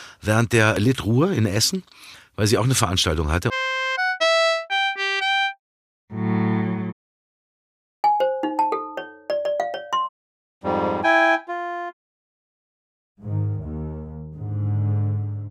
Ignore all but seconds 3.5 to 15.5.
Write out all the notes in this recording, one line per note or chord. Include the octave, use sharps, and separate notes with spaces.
C5
F#5
E5
G5
G4
G5
A2 F#3
G#5
C5
D#4
A5
A4
C#5
D5
D5
F5
C#5
C6
F2 G#2 G3
E4 G5 G#5
F4
G#2 D#3
D#2
G#2 D3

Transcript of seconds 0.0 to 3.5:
während der Lit Ruhr in Essen, weil sie auch eine Veranstaltung hatte.